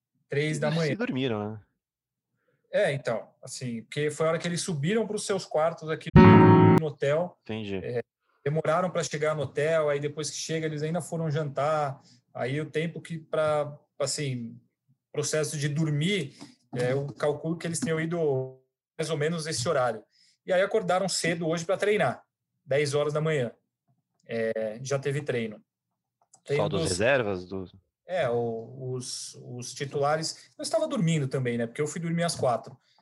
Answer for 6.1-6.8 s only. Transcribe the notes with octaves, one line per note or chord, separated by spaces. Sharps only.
E3 F#3 A3 C#4
A2
G#2
F#3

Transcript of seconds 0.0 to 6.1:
três da manhã. Se dormiram, né? É, então, assim, porque foi a hora que eles subiram para os seus quartos aqui